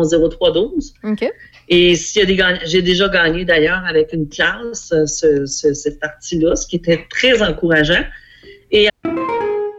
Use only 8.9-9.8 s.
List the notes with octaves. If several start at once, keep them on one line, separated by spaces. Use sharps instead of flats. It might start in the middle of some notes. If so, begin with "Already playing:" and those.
E4
C5
A#4
G#4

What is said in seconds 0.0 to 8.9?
0312. OK? Et s'il y a des j'ai déjà gagné d'ailleurs avec une classe euh, ce- ce- cette partie-là, ce qui était très encourageant. Et